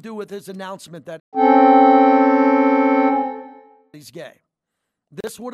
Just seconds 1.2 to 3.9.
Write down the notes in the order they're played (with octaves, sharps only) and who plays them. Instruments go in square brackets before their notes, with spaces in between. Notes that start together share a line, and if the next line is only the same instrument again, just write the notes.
[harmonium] C4 C#4 A4 G5